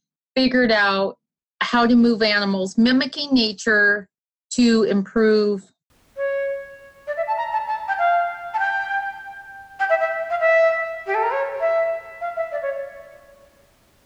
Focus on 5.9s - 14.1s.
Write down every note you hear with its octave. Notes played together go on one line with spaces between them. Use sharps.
C#5
D5
E5
A5
A#5
A5
A5
G5
F5
A5
G5
G5
E5
E5
F5
E5
G4
A4
A#4
C#5
E5
F5
E5
D5
C#5